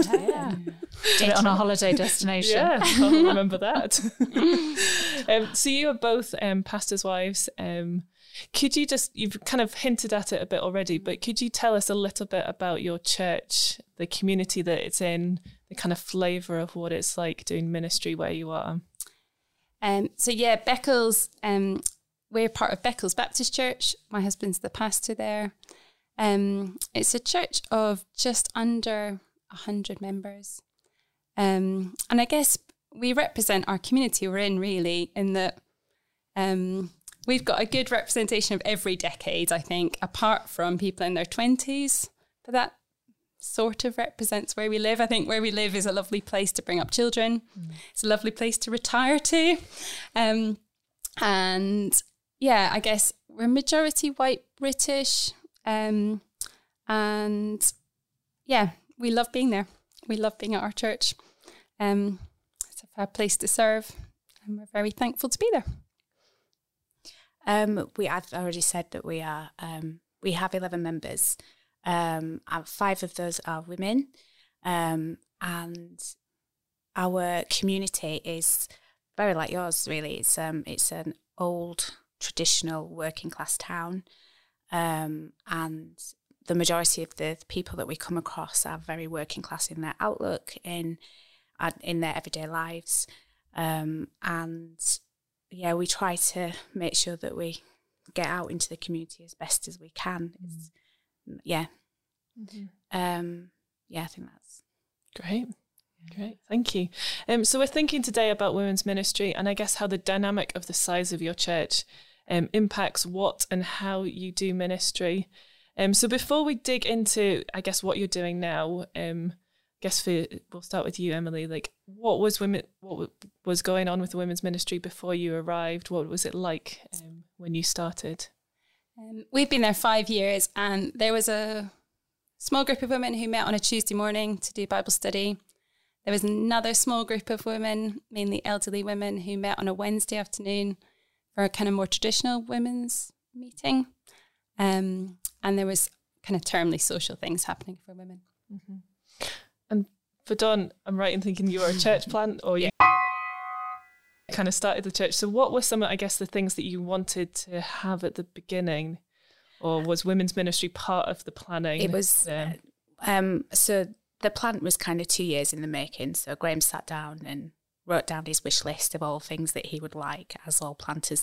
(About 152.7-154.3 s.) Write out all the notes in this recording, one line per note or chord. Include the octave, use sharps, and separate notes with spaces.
F#5 C6 C#6 D#6 B6 D#7